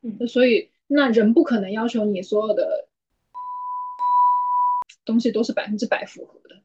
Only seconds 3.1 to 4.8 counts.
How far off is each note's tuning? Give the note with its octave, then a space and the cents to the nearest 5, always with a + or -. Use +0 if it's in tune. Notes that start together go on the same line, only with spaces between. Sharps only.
B5 +10
B5 +0